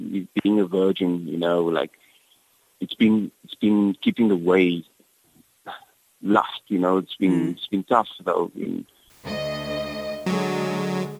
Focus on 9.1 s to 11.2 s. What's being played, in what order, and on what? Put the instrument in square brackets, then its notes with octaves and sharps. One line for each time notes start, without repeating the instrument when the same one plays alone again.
[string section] D2 D#5
[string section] D3 G#3 [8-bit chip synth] F#3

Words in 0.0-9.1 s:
being a virgin, you know, like, it's been, it's been keeping the way lust, you know, it's been, Mm. it's been tough, though, in,